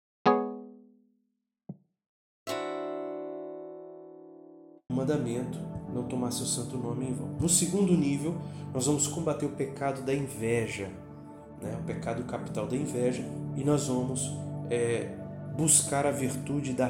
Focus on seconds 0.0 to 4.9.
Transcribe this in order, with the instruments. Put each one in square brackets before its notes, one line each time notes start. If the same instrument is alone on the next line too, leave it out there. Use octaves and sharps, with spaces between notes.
[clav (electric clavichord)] G#3 B3 G#4 C#5
[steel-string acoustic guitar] E3 D4 F#4 C5 E5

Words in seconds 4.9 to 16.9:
mandamento não tomar seu santo nome em vão. No segundo nível, nós vamos combater o pecado da inveja, né? o pecado capital da inveja, e nós vamos é, buscar a virtude da